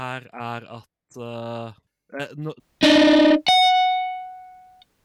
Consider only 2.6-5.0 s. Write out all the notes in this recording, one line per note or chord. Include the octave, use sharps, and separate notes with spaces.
D4 D#4
F#5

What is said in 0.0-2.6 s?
her er at eh, eh, Nor-